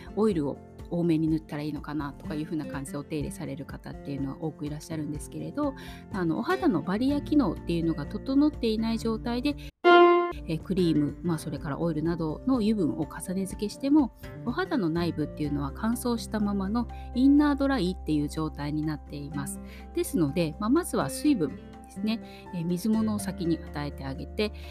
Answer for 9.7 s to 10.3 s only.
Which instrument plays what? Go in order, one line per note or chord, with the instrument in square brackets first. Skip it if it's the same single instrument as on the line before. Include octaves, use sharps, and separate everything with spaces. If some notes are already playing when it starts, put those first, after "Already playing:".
[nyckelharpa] F4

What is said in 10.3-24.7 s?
えクリーム、まあ、それからオイルなどの油分を重ね付けしてもお肌の内部っていうのは乾燥したままのインナードライっていう状態になっています。ですので、まあ、まずは水分ですね、え水物を先に与えてあげて、